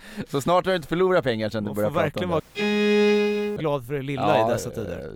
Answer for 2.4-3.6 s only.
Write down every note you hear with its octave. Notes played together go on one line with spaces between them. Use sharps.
G#3 G#4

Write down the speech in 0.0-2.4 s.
så snart har du inte förlorat pengar sen du började får prata verkligen om vara